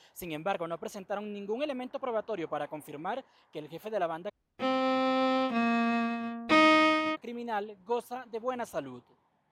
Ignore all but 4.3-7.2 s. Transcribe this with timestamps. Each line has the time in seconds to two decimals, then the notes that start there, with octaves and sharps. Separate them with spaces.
4.61 C4
5.53 A#3
6.49 D#4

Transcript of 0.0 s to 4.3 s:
Sin embargo, no presentaron ningún elemento probatorio para confirmar que el jefe de la banda